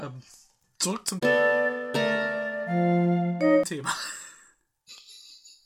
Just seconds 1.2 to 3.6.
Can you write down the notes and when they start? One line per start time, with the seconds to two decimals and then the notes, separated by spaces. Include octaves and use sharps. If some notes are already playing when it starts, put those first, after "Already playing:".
1.22 B3 A4 D5
1.94 A3 A#4 D5 A#5
2.67 F3 F5
3.41 D#4 C#5 D#5